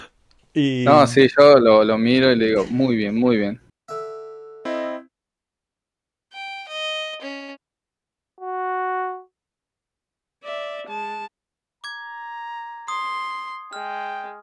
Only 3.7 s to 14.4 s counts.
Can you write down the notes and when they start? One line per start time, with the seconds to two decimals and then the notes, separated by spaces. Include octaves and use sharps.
3.88 D3 E5
4.65 C4 E4 D#5
6.33 G5
6.68 D#5
7.21 C#4
8.40 F#4
10.44 D5 E5
10.87 G#3 A5
11.84 A#5 D6 G#6
12.88 C6 D#6
13.73 G#3 G5 F6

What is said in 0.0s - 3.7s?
Y No, sí, yo lo, lo miro y le digo, muy bien, muy bien.